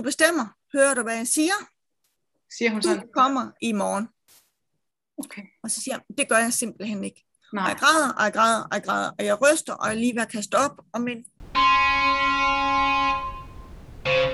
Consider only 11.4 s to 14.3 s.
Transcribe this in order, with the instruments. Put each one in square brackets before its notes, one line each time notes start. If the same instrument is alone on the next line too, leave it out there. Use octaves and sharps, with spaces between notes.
[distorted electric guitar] C#4 [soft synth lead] C6
[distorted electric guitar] C#3 [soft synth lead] C5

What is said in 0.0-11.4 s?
du bestemmer. Hører du, hvad jeg siger? Siger hun Du sådan? kommer i morgen. Okay. Og så siger jeg, det gør jeg simpelthen ikke. Og Nej. jeg græder, og jeg græder, og jeg græder, og jeg ryster, og jeg er lige ved at kaste op, og min